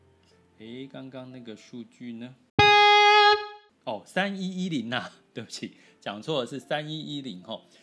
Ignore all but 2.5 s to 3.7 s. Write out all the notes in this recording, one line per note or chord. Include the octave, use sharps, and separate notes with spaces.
G#4